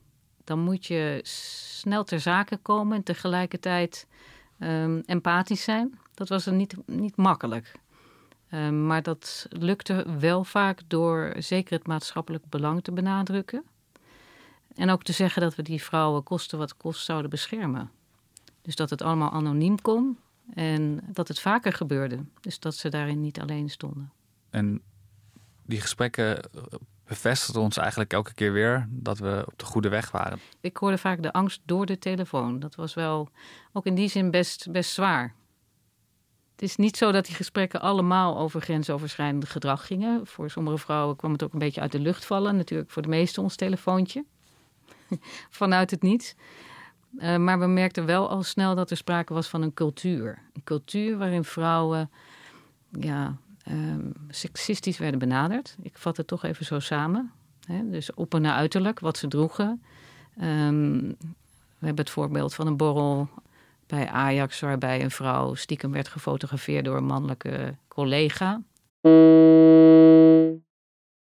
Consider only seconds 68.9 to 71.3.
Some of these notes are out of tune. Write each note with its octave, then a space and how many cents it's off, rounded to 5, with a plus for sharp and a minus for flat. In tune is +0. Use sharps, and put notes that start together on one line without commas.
E3 -40